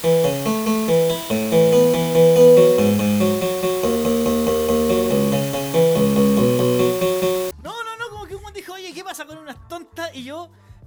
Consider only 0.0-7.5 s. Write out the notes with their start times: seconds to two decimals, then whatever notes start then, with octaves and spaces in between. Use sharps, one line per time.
0.04 E3
0.24 C#3
0.46 A3
0.66 A3
0.88 E3
1.10 E4
1.30 A2
1.52 E3
1.73 B3
1.94 E3
2.15 E3
2.36 B3
2.57 F#3
2.78 G#2
2.99 G#2
3.21 F#3
3.42 F#3
3.63 F#3
3.84 D#2
4.05 D#2
4.26 D#2
4.47 D#2
4.69 D#2
4.90 F#3
5.11 C#2
5.32 C#3
5.54 C#3
5.74 E3
5.96 C#2
6.16 C#2
6.37 B1
6.59 B1
6.79 F#3
7.01 F#3
7.22 F#3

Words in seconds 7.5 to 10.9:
No, no, no, como que un dijo, oye, ¿qué pasa con unas tontas? Y yo